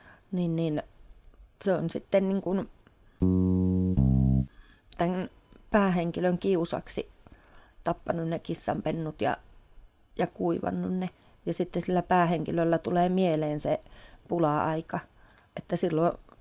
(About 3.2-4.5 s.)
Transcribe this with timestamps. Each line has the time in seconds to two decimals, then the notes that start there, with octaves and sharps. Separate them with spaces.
3.22 F#2
3.97 C2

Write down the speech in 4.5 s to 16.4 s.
tämän päähenkilön kiusaksi tappanut ne kissanpennut ja, ja kuivannut ne. Ja sitten sillä päähenkilöllä tulee mieleen se pula-aika, että silloin